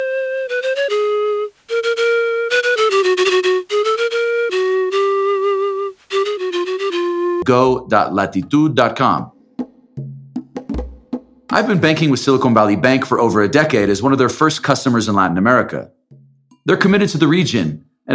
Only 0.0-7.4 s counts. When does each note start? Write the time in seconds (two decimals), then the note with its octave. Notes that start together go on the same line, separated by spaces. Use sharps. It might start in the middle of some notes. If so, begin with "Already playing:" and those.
Already playing: C5
0.49 B4
0.62 C5
0.76 C#5
0.89 G#4
1.70 A#4
1.83 A#4
1.97 A#4
2.50 B4
2.63 B4
2.77 A4
2.91 G4
3.04 F#4
3.17 F#4
3.25 G4
3.31 F#4
3.43 F#4
3.71 G#4
3.84 A4
3.97 A#4
4.11 A#4
4.51 F#4
4.91 G4
6.12 G4
6.25 G#4
6.39 F#4
6.52 F4
6.66 F#4
6.79 G4
6.92 F4